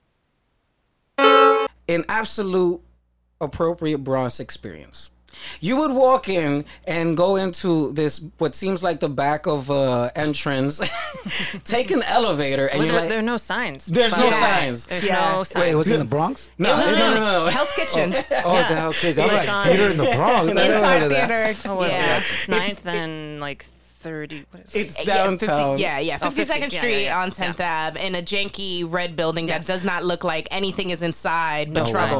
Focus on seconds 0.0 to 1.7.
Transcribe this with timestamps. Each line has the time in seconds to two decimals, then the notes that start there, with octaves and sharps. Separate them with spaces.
1.17 C#4
1.20 C5
1.23 A4